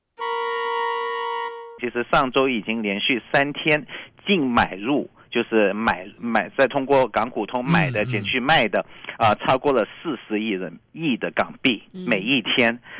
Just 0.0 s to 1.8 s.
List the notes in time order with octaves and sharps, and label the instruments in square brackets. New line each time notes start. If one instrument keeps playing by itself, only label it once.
[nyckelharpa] A#4 [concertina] A#5 B5 C#6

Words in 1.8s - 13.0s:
其实上周已经连续三天净买入。就是买买再通过港股通买的减去卖的，啊，超过了四十亿人亿的港币每一天，